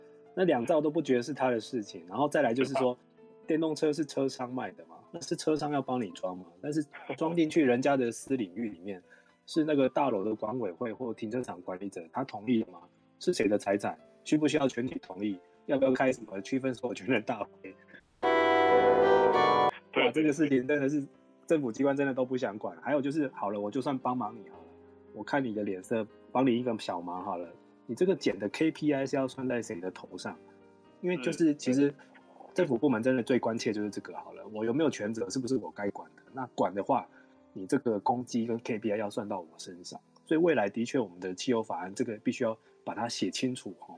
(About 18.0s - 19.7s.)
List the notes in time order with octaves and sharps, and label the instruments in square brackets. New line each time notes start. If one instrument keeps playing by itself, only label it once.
[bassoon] G2 [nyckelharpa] E4 [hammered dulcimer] F#4
[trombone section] A1 F2 B4
[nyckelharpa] G4 [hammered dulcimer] A#4
[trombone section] G#2 B2 D3 [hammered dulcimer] F#4 B4 [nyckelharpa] D5 C#6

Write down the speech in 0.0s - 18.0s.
那两造都不觉得是他的事情，然后再来就是说，电动车是车商卖的嘛，那是车商要帮你装嘛，但是装进去人家的私领域里面，是那个大楼的管委会或停车场管理者他同意的吗？是谁的财产？需不需要全体同意？要不要开什么区分所有权人大会？